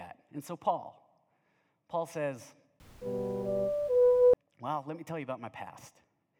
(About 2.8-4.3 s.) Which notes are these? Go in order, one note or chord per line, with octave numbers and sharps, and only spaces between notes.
B2 G3 B3 B4
D5
B4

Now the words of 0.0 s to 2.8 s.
at. And so, Paul, Paul says,